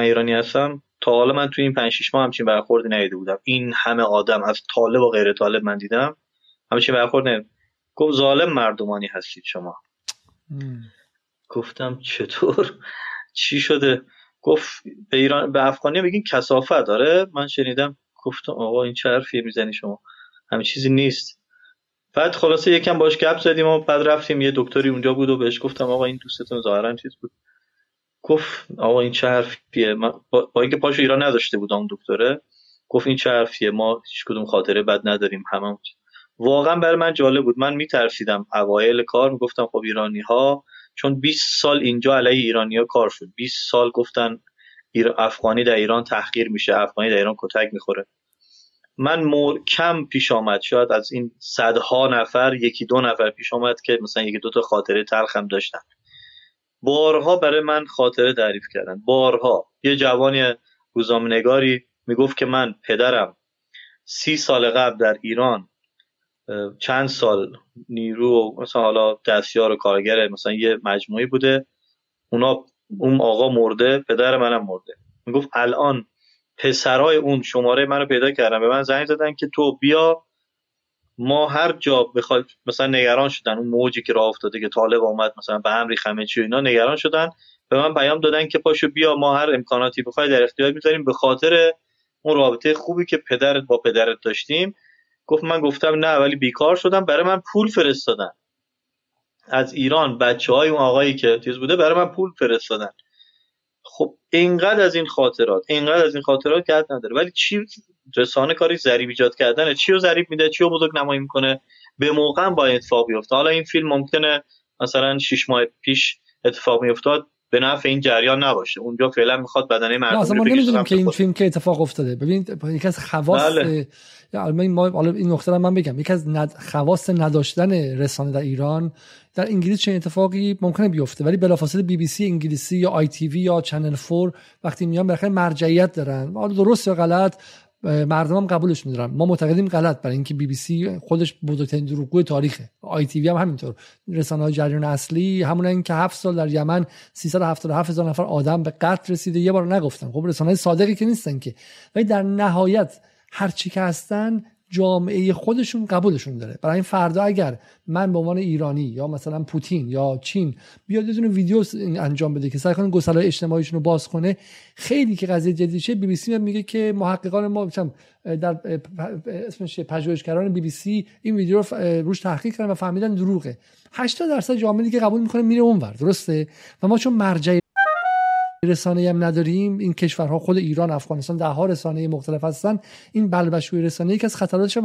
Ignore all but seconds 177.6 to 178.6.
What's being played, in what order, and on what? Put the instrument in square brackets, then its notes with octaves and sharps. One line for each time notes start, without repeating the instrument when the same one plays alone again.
[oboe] G5
D#5
F5
F#5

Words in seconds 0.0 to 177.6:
من ایرانی هستم تا حالا من توی این 5 6 ماه همچین برخوردی ندیده بودم. این همه آدم از طالب و غیر طالب من دیدم همچین برخورد ندیدم. گفت ظالم مردمانی هستید شما. گفتم چطور؟ چی شده؟ گفت به ایران به افغانی بگین کسافت داره من شنیدم. گفتم آقا این چه حرفی می‌زنی شما؟ همین چیزی نیست. بعد خلاصه یکم باش گپ زدیم و بعد رفتیم. یه دکتری اونجا بود و بهش گفتم آقا این دوستتون ظاهرا چیز بود. گفت آقا این چه حرفیه؟ با, اینکه پاشو ایران نداشته بود اون دکتره. گفت این چه حرفیه؟ ما هیچ کدوم خاطره بد نداریم همه واقعا برای من جالب بود. من میترسیدم اوایل کار. می‌گفتم خب ایرانی ها چون 20 سال اینجا علیه ایرانی ها کار شد. 20 سال گفتن افغانی در ایران تحقیر میشه افغانی در ایران کتک می‌خوره. من مور کم پیش آمد. شاید از این صدها نفر یکی دو نفر پیش آمد که مثلا یکی دو تا خاطره تلخم داشتن. بارها برای من خاطره تعریف کردن. بارها. یه جوانی روزنامه‌نگاری می‌گفت که من پدرم سی سال قبل در ایران چند سال نیرو مثلا حالا دستیار و کارگر مثلا یه مجموعی بوده. اونا اون آقا مرده پدر منم مرده. می‌گفت الان پسرای اون شماره منو پیدا کردن. به من زنگ زدن که تو بیا ما هر جا بخواد مثلا نگران شدن. اون موجی که راه افتاده که طالب آمد مثلا به هم ریخمه چی اینا نگران شدن. به من پیام دادن که پاشو بیا ما هر امکاناتی بخوای در اختیار می‌ذاریم. به خاطر اون رابطه خوبی که پدرت با پدرت داشتیم گفت من گفتم نه ولی بیکار شدم. برای من پول فرستادن. از ایران بچه های اون آقایی که چیز بوده برای من پول فرستادن. خب اینقدر از این خاطرات اینقدر از این خاطرات که نداره. ولی چی رسانه کاری ضریب ایجاد کردنه. چی رو ضریب میده چی رو بزرگ نمایی می‌کنه به موقع با اتفاق بیفته. حالا این فیلم ممکنه مثلا 6 ماه پیش اتفاق میافتاد به نفع این جریان نباشه. اونجا فعلا می‌خواد بدنه مردم اصلا ما نمی‌دونیم که این فیلم که اتفاق افتاده. ببینید یکی از خواص بله. ما حالا این نقطه من بگم. یکی از ند... خواص نداشتن رسانه در ایران در انگلیس چه اتفاقی ممکنه بیفته. ولی بلافاصله بی بی سی انگلیسی یا ITV یا Channel 4 وقتی میان بالاخره مرجعیت دارن. حالا درست یا غلط مردم قبولش میدارن ما معتقدیم غلط. برای اینکه بی بی سی خودش بزرگترین دروغگوی تاریخه. ITV هم همینطور. رسانه های جریان اصلی همون که هفت سال در یمن 377 هزار نفر آدم به قتل رسیده. یه بار نگفتن. خب رسانه صادقی که نیستن که. ولی در نهایت هر چی که هستن جامعه خودشون قبولشون داره. برای این فردا اگر من به عنوان ایرانی یا مثلا پوتین یا چین بیاد یه ویدیو انجام بده که سعی کنه گسلای اجتماعیشون رو باز کنه خیلی که قضیه جدی شه بی بی سی میگه که محققان ما در اسمش پژوهشگران بی بی سی این ویدیو رو روش تحقیق کردن و فهمیدن دروغه. 80 درصد جامعه که قبول می‌کنه میره اونور درسته؟ و ما چون مرجع